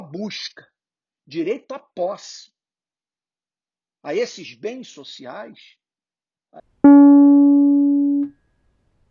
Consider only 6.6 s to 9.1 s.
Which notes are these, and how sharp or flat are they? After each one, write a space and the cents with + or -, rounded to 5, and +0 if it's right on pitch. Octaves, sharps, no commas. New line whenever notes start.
C#4 +40